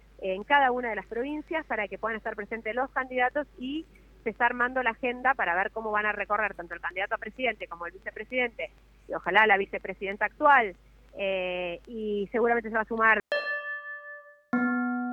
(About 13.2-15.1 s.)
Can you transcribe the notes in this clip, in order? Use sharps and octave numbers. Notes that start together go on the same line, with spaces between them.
D5
B3